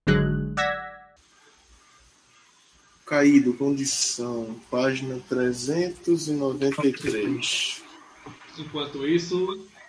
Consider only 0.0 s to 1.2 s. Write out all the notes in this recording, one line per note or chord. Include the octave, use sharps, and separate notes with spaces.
G#1 D3 F#3 G#3 F#6
D5 F#5 E6 G#6 A#6 B6